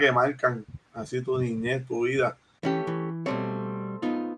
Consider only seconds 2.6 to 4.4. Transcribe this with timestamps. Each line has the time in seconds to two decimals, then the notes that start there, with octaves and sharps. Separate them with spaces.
2.63 E3 A3 C#4 G4
2.87 E3
3.26 B2 G3 A3 C4 C#5
4.02 B3 D#4 F4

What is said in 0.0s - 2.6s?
Que marcan así tu niñez, tu vida.